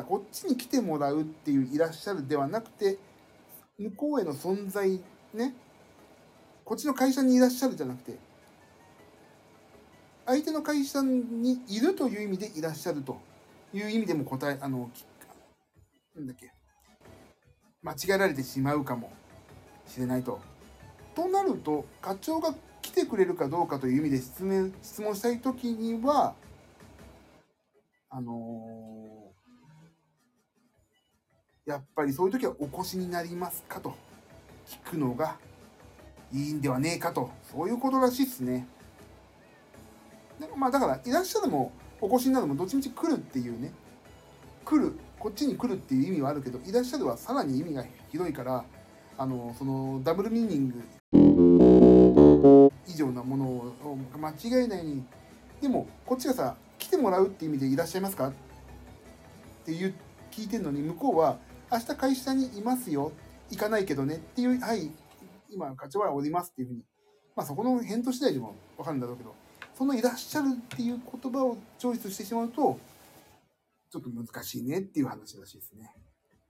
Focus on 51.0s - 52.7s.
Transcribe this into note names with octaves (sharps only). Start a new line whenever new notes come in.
E1
F2
B1
B1
D2
C#3